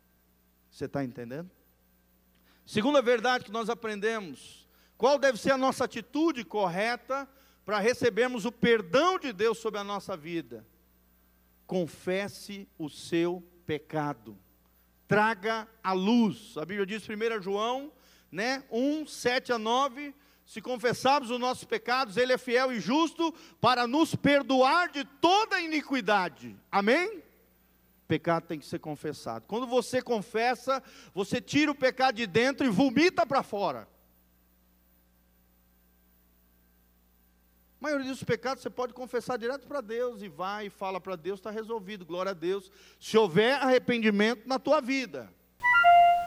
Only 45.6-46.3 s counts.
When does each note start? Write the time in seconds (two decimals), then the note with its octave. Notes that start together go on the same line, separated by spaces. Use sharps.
45.64 B5
45.74 F6
45.84 F5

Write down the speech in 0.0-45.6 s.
Você está entendendo? Segunda verdade que nós aprendemos: qual deve ser a nossa atitude correta para recebermos o perdão de Deus sobre a nossa vida? Confesse o seu pecado, traga a luz. A Bíblia diz, 1 João, né, 1, 7 a 9 se confessarmos os nossos pecados, Ele é fiel e justo para nos perdoar de toda iniquidade. Amém? Pecado tem que ser confessado. Quando você confessa, você tira o pecado de dentro e vomita para fora. A maioria dos pecados você pode confessar direto para Deus e vai e fala para Deus, está resolvido, glória a Deus. Se houver arrependimento na tua vida,